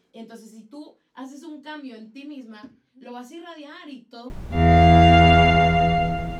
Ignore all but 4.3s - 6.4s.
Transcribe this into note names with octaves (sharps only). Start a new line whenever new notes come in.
E2 F5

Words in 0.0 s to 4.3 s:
Entonces, si tú haces un cambio en ti misma, lo vas a irradiar y todo